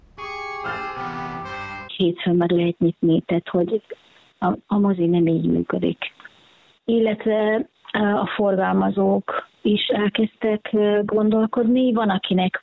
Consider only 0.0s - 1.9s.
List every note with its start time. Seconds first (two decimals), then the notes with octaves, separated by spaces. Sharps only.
0.18 G4 G#4 C#6
0.64 C5 E6 F6 A6
0.97 E2 C3 B3
1.45 G2 C5